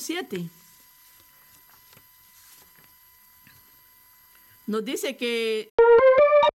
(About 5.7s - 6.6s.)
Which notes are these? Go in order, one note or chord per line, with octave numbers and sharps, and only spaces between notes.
A#4
C5
D5
A#5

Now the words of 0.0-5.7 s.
7. Nos dice que